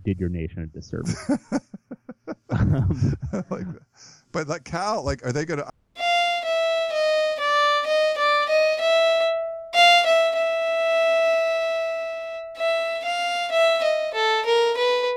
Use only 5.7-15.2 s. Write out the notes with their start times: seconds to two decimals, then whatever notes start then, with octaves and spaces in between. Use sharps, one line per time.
5.98 F5
6.45 E5
6.92 D#5
7.40 D5
7.86 D#5
8.18 D5
8.49 D#5
8.81 E5
9.75 F5
10.06 E5
10.38 E5
12.58 E5
13.05 F5
13.52 E5
13.83 D#5
14.14 A4
14.46 A#4
14.77 B4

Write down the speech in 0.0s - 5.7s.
did your nation a disservice. like, but like Cal, like, are they going to?